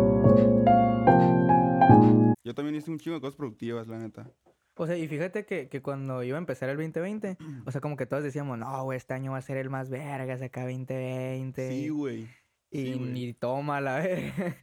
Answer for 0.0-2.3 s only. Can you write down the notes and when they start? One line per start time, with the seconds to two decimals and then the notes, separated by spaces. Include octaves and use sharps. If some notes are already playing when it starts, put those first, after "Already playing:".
Already playing: C2 A#2 G3 C4 C#5
0.24 A#2 G#3 C4 C#5
0.67 F5
1.07 C3 F3 A#3 G5
1.49 G#5
1.81 G5
1.89 A#2 G#3 D#4 G#5